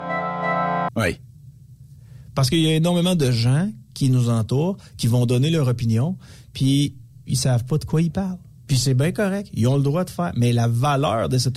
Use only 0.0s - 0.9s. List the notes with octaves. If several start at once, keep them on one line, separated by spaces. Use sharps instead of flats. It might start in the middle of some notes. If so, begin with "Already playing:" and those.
Already playing: F2 D3 F3
E5
E5